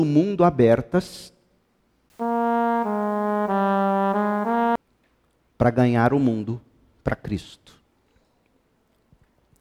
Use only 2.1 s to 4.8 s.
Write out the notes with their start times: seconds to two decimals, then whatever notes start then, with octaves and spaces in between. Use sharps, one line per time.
2.21 A#3
2.85 G#3
3.48 G3
4.14 G#3
4.45 A#3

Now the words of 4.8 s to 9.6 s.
para ganhar o mundo para Cristo.